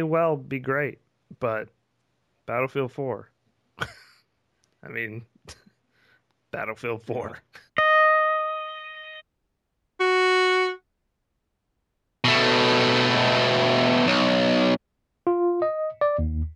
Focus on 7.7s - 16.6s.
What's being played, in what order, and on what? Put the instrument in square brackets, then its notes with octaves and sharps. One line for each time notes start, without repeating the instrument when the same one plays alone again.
[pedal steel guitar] D#5
[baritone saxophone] F#4
[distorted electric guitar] B2 A3
B1
[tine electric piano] F4
D#5
D5
D#2